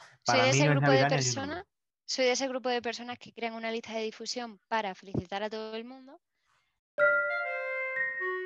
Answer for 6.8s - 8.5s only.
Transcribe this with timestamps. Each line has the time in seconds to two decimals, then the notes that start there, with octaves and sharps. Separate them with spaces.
6.98 D5 F6 B6
7.29 F5
7.44 C5
7.96 A#6
8.20 F#4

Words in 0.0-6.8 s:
soy de ese grupo de personas. Soy de ese grupo de personas que crean una lista de difusión para felicitar a todo el mundo